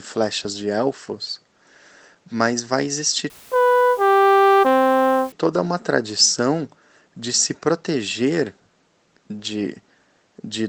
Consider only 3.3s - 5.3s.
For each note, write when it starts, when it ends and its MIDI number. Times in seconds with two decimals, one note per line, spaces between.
3.53 3.93 71
3.99 4.61 67
4.65 5.25 60